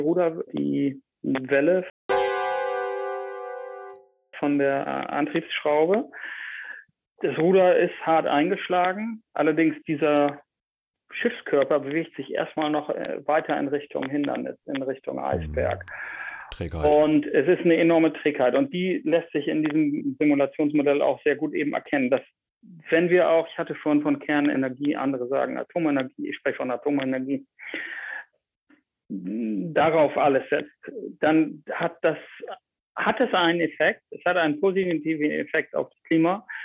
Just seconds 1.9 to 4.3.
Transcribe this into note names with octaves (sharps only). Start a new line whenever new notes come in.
G4 B4 C5 F#5 G#5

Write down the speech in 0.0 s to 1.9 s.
Ruder, die Welle